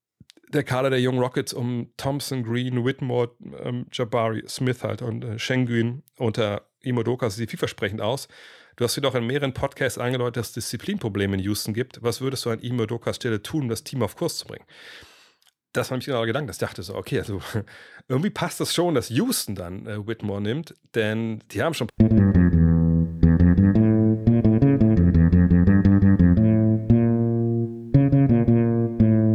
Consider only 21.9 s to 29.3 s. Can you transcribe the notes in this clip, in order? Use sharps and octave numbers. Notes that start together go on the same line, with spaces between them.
A2
A2
G2
F2
E2
E2
F2
G2
A2
A#2
A2
C#3
A2
F2
E2
F2
F2
G2
G2
G2
F2
A2
A#2
C#3
C#3
A#2
A#2
A2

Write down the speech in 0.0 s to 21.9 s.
der Kader der jungen Rockets um Thompson, Green, Whitmore, ähm, Jabari, Smith halt und äh, Schengen unter Imodoka sieht vielversprechend aus. Du hast dir doch in mehreren Podcasts angedeutet, dass es Disziplinprobleme in Houston gibt. Was würdest du an Imodokas Stelle tun, um das Team auf Kurs zu bringen? Das war nämlich genau der Gedanke, ich dachte so, okay, also irgendwie passt das schon, dass Houston dann äh, Whitmore nimmt, denn die haben schon ein